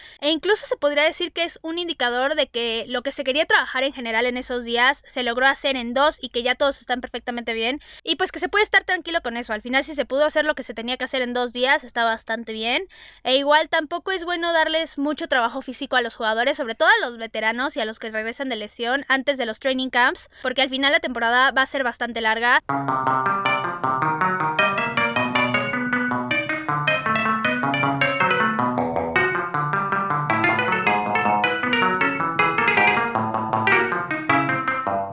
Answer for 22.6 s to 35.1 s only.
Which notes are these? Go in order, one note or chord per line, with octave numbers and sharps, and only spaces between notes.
C#3
C3
C3
G3
C3 D5
F3
C3
D#3
F#3
D#3
G3 D#5
A#3 E5
A#3 D5
B2 D#5
B2 D5
G#3 C#5
B3
B3
B2
D#4 D5
D#4
D3
C4 D#5
A3
E5
A3
B3 D#5
C#3
D5
C#3
C4 C#5
F#3 C5
B4
A3
B2
E2
E2
F3 F#4
F3
D3
G3
G3
D3
A2 E4
F4
A2
B4
F#3 A4
G#2 G#4
G#2
A4
G#2
E4 B4
B3
A#4
F#3
C#4 A4
E3
E3 G#4
A#3 A4
G#4
G#2 G4
G#4
A#3
A2
A2
A2
G4
A#3 F#4
F3
D#4
C#3 E4
C4
C4
G2